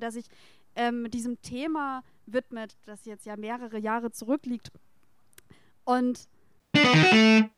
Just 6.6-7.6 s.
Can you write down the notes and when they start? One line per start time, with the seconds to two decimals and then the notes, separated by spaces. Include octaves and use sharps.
6.75 D4
6.84 B3
6.93 D#3
7.03 F#4
7.12 A3